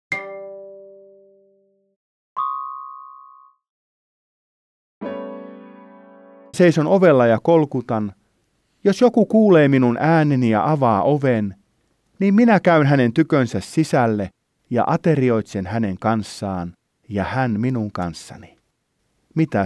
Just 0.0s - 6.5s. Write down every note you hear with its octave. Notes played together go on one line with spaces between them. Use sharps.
G3 C7
C6 C#6 D#6
G3 A3 B3 C#4 C#5